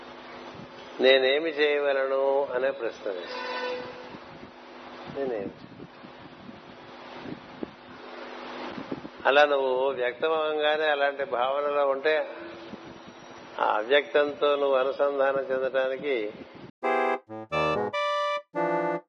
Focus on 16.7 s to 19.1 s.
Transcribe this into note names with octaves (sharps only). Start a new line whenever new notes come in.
B3 E4 G4 G#4 C5
A2
D#2 D#3 D5 D6 E6
G#2 B2 G#3
D5 B5 D6
E3 F3 D4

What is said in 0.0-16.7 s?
నేనేమి చేయగలను అనే ప్రశ్న నేనేమి అలా నువ్వు వ్యక్తమవగానే అలాంటి భావనలో ఉంటే ఆ అవ్యక్తంతో నువ్వు అనుసంధానం చెందడానికి